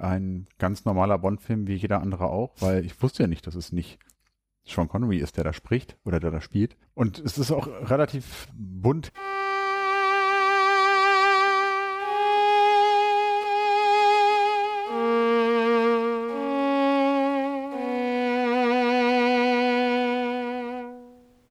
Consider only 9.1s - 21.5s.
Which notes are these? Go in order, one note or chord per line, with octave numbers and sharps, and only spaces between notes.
G4
G#4
G#4
A#3
C#4
B3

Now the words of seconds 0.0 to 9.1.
ein ganz normaler Bond-Film, wie jeder andere auch, weil ich wusste ja nicht, dass es nicht Sean Connery ist, der da spricht oder der da spielt. Und es ist auch relativ bunt